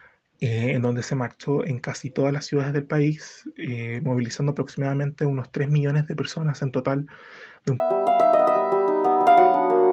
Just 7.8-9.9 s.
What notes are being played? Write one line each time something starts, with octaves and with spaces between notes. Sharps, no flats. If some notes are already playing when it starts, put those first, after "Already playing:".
Already playing: B3 E5
G3
G3 F5
D#4 E5
D#5
B3
E5
G3
G3
D#4
B3
G3
F5
F#3 F#5
D4
A#3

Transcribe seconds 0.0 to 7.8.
eh, en donde se marchó en casi todas las ciudades del país, movilizando aproximadamente unos 3 millones de personas en total de un